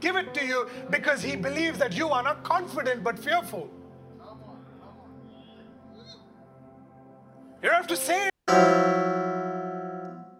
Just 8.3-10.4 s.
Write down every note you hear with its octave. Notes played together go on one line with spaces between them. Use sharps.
F3 F#3 E4 C#5